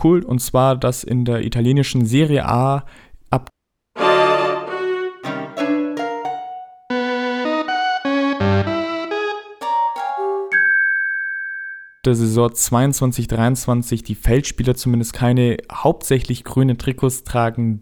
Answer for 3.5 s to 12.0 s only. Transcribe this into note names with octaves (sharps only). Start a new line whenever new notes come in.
D3 F#3 F4 D5 D#5 A5
F#4
C3 D#3 G3 C#4
D4 B4 C#5 E5
A#4 F5
F#5
B3
D#4
F#5
C#4
G2
E4
G#4
C#5 D5 A#5
C#5 F5 G5 G#5
G4
G6 G#6 C#7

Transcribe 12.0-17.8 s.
der Saison 22, 23 die Feldspieler zumindest keine hauptsächlich grüne Trikots tragen